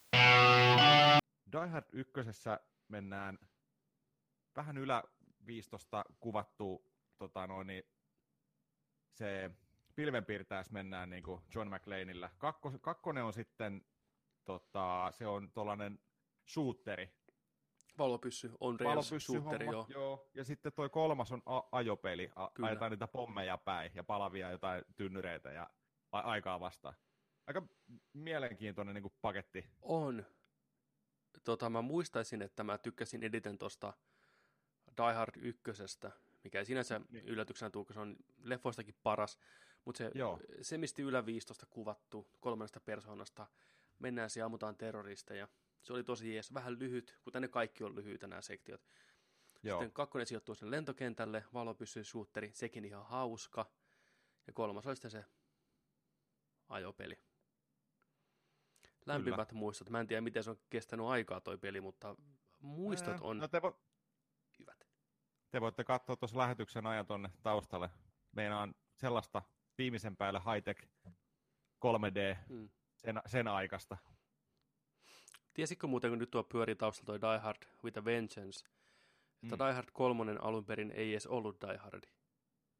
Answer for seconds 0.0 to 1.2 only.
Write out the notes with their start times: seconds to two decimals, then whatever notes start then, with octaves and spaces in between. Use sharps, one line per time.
0.14 B2
0.78 D4 F#5